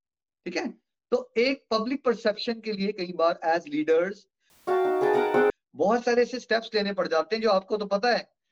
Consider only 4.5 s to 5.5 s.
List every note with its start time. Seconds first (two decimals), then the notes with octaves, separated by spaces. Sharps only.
4.67 F#4 F5 G5 A5
4.85 D#4
5.01 G#4 B4 G5 A5
5.13 A#4 F#5 A5 A#5
5.34 C4 G#4 F#5 G5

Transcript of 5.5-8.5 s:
बहुत सारे ऐसे स्टेप्स लेने पड़ जाते हैं, जो आपको तो पता है